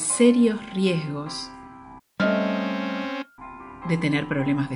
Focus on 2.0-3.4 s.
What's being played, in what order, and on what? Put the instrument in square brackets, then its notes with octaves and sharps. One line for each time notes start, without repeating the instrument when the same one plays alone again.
[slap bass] G3 [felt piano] A3 D#5 F6 [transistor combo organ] C4 C#4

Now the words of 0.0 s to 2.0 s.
serios riesgos